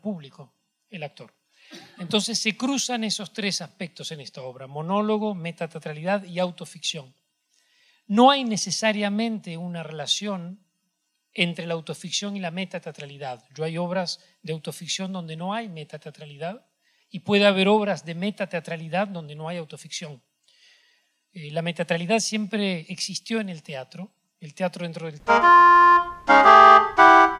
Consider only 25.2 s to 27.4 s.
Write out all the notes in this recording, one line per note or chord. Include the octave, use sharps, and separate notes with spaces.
G#3 A#3 A#4
F4
G#3 C#4 D#4 F5
A3 G4 G#4
E4 G4 F#5